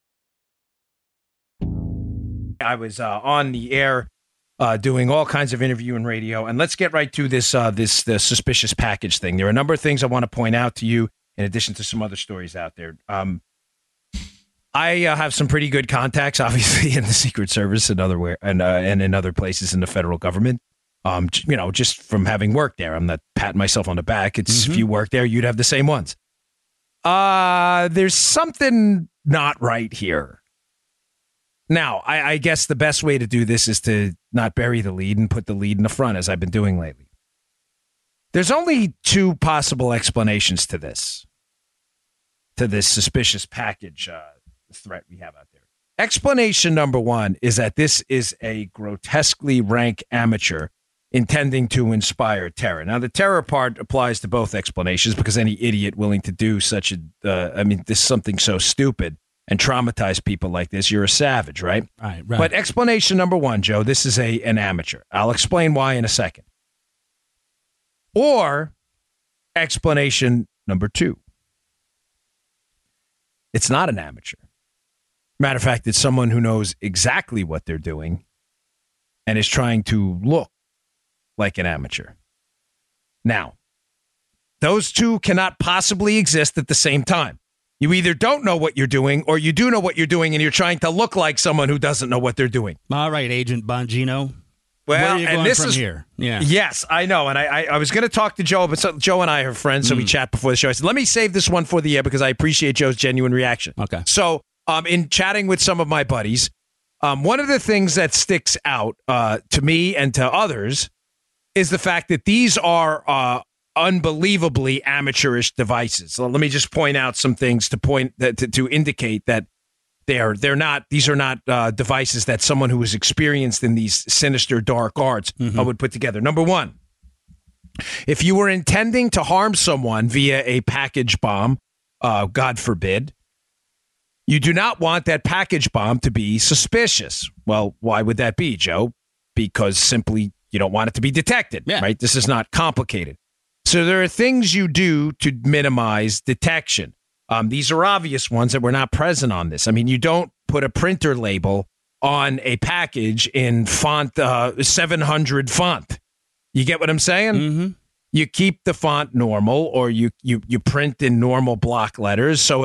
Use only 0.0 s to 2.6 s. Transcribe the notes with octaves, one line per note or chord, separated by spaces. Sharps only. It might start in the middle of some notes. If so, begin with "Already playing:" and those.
A1 E2 G2